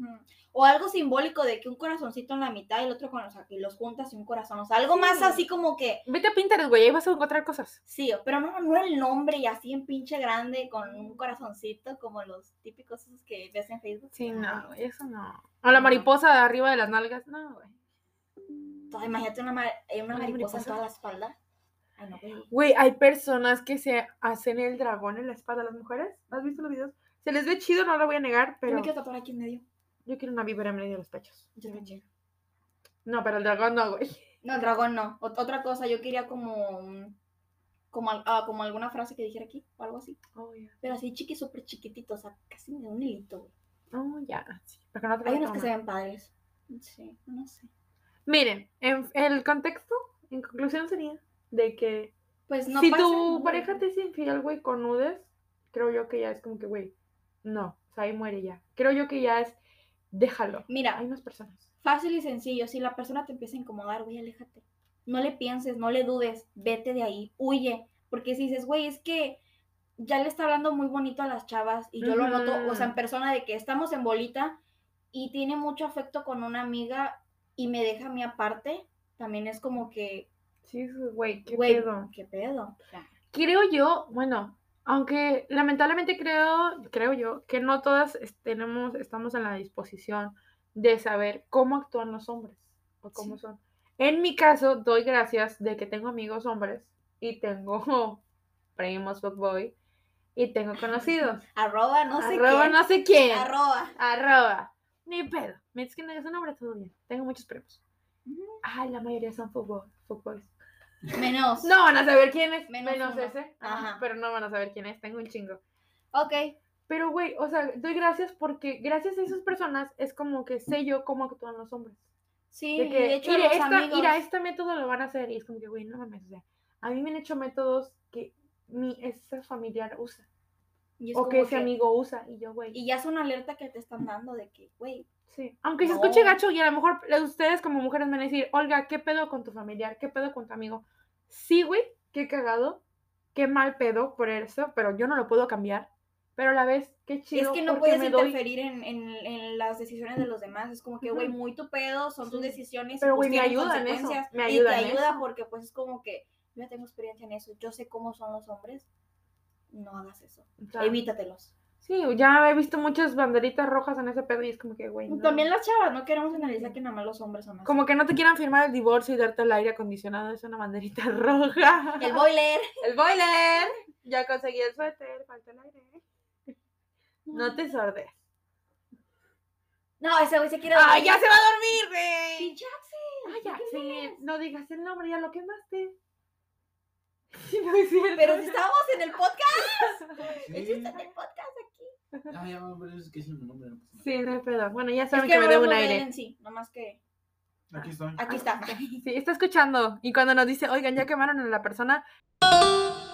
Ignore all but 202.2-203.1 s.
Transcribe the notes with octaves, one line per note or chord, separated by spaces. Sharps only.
F#4
F4
G4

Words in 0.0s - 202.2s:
O algo simbólico de que un corazoncito en la mitad y el otro con, que los juntas y un corazón. O sea, algo más Sí. así como que, vete a Pinterest, güey, ahí vas a encontrar cosas. sí, pero no, no el nombre y así en pinche grande con un corazoncito como los típicos esos que ves en Facebook. Sí, no, güey, eso no. O la mariposa de arriba de las nalgas, no, güey. Imagínate una, mar- eh, una Una mariposa en mariposa. toda la espalda. No, güey. Hay personas que se hacen el dragón en la espalda las mujeres. ¿Has visto los videos? Se les ve chido, no lo voy a negar, Yo pero me quiero tatuar aquí en medio. yo quiero una víbora en medio de los pechos. Yo también. No, pero el dragón no, güey. No, el dragón no. Ot- otra cosa, yo quería como, como, ah, como alguna frase que dijera aquí o algo así. Oh, ya. Pero así chiqui, súper chiquitito, o sea, casi de un hilito, güey. Oh, ya. Sí, porque no te Hay unos que se ven padres. Sí, no sé. Miren, en el contexto, en conclusión sería de que Pues no si pasa tu pareja te es infiel, güey, con nudes, creo yo que ya es como que, güey, no, o sea, ahí muere ya. Creo yo que ya es, déjalo. Mira, Hay más personas. fácil y sencillo. Si la persona te empieza a incomodar, güey, aléjate. No le pienses, no le dudes. Vete de ahí, huye. Porque si dices, güey, es que ya le está hablando muy bonito a las chavas y yo lo noto, o sea, en persona de que estamos en bolita y tiene mucho afecto con una amiga y me deja a mí aparte, también es como que, Sí, güey, qué güey, pedo. ¿qué pedo? Creo yo, bueno, aunque lamentablemente creo, creo yo, que no todas es- tenemos, estamos en la disposición de saber cómo actúan los hombres o cómo Sí. son. En mi caso, doy gracias de que tengo amigos hombres y tengo primos fuckboy y tengo conocidos. arroba no sé arroba no sé quién. Arroba. Arroba. Ni pedo. Mientras que no es un hombre, todo bien. Tengo muchos primos. Ujú. Ay, la mayoría son fuckboy- fuckboys. Menos. No van a saber quién es, Menos menos, ese. Ajá. Pero no van a saber quién es, tengo un chingo. Ok. Pero, güey, o sea, doy gracias porque gracias a esas personas es como que sé yo cómo actúan los hombres. Sí, De y que, de hecho mira, los esta, amigos. mira, este método lo van a hacer. Y es como que, güey, no mames, o sea, a mí me han hecho métodos que mi ese familiar usa. y es O que ese amigo usa. Y yo, güey, Y ya es una alerta que te están dando de que, güey, sí. Aunque se No. escuche gacho y a lo mejor ustedes como mujeres van a decir, Olga, ¿qué pedo con tu familiar? ¿Qué pedo con tu amigo? Sí, güey, qué cagado. Qué mal pedo por eso, pero yo no lo puedo cambiar. Pero a la vez, qué chido. es que no puedes me doy- interferir en, en- en las decisiones de los demás. Es como que, güey, muy tu pedo, son tus decisiones. y, Pero, pues, güey, me tienen ayuda en eso, me y ayuda te en ayuda eso. porque, pues, es como que yo tengo experiencia en eso. Yo sé cómo son los hombres. No hagas eso. o sea, Evítatelos. Sí, ya he visto muchas banderitas rojas en ese pedo y es como que, güey. no. También las chavas, no queremos analizar que nada más los hombres son así. Como que no te quieran firmar el divorcio y darte el aire acondicionado, es una banderita roja. El boiler. El boiler. Ya conseguí el suéter, falta el aire. No te sordes. No, ese güey se quiere ¡Ay, dormir. ya se va a dormir, güey! Pinche Ay, ya, ¿qué sí, no digas el nombre, ya lo quemaste. Sí, no es cierto. Pero si estábamos en el podcast. Sí. Eso está en el podcast aquí. Ah, ya, pero es que es el nombre. no pasa nada. Sí, no hay pedo. Bueno, ya Es saben que que me debo un aire. en sí, nomás que Aquí estoy. aquí está. Sí, está escuchando. Y cuando nos dice, oigan, ya quemaron a la persona,